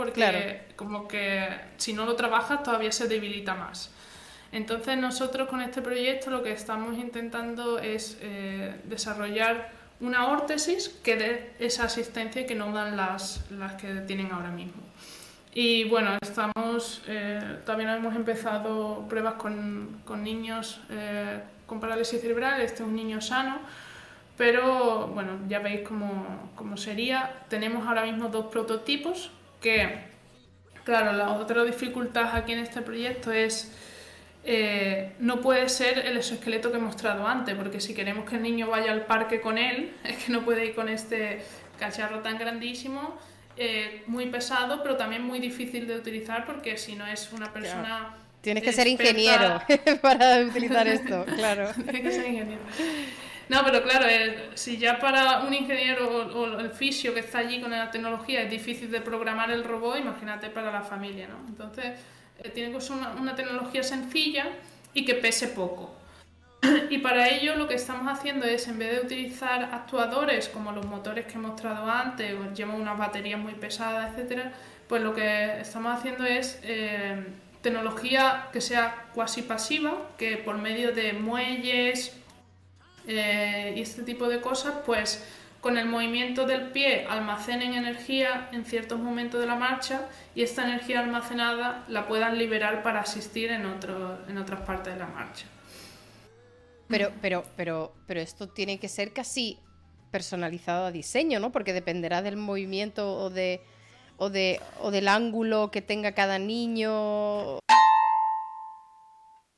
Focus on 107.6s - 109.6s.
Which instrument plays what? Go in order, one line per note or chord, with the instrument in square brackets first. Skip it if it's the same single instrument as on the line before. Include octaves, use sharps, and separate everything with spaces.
[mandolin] A5 A#5 C6